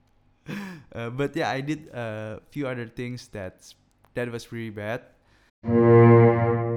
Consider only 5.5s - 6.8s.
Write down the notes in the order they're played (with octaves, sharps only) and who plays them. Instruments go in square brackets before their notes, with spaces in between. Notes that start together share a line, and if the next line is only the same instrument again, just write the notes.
[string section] A#2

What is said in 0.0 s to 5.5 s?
Uh, but yeah I did a few other things that that was really bad.